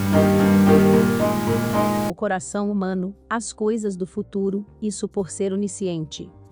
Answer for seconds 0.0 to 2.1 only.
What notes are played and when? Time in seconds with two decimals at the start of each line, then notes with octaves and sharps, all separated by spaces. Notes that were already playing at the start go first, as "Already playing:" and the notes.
Already playing: G2
0.12 D#3 A#3 D#4 G4
0.39 G2
0.66 D#3 A#3 D#4 G4
0.93 A#2
1.19 G#3 D#4
1.47 A#2
1.73 G#3 D#4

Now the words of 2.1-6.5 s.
o coração humano, as coisas do futuro, isso por ser onisciente.